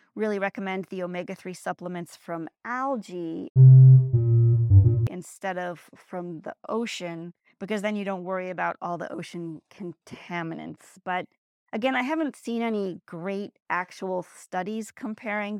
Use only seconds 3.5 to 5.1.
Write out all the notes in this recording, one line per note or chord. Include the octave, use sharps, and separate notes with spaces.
C3
A#2
G2
A#2